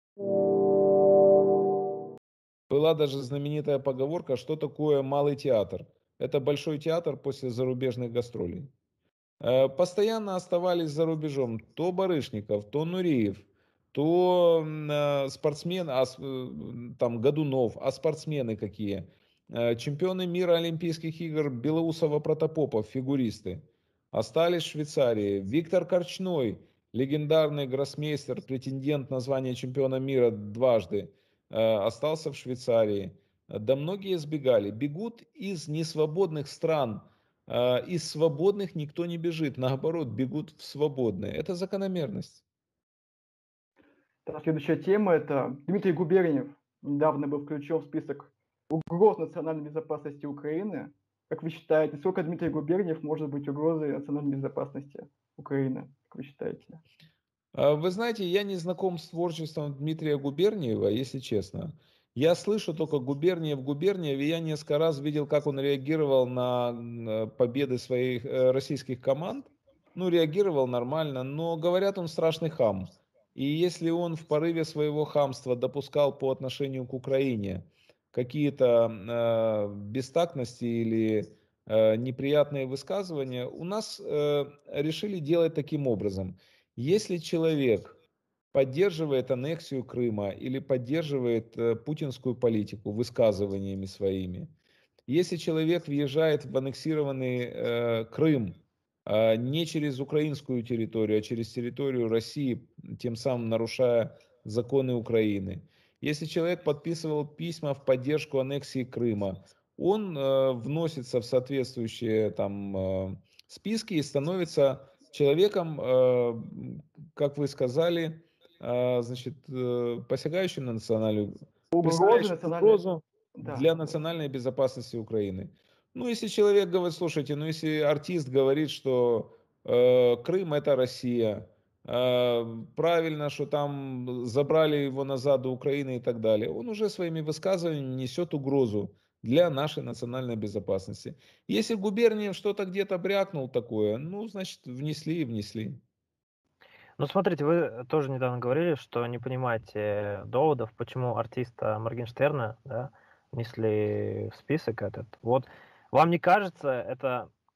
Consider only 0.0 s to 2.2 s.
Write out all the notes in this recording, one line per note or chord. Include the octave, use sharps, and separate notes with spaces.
A#2 D3 E3 G3